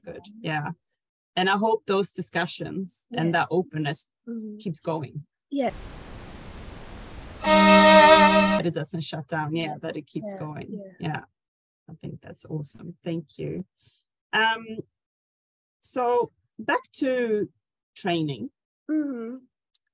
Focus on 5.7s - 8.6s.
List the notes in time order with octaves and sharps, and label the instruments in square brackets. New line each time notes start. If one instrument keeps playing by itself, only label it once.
[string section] G3 D#5 E6 [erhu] D#4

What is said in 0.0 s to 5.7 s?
good. Yeah. And I hope those discussions yeah. and that openness mm-hmm. keeps going. Yes.